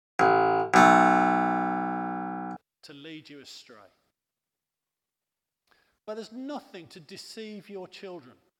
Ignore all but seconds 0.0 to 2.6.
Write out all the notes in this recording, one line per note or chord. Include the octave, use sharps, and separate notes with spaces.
A1
B1 A3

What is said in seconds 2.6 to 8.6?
to lead you astray, where there's nothing to deceive your children